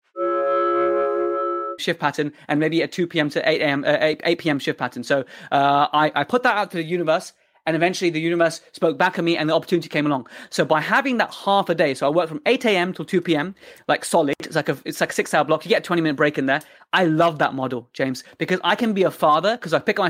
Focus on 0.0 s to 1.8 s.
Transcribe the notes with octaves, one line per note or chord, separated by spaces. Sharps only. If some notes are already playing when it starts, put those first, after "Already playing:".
F4 G#4 C#5 E6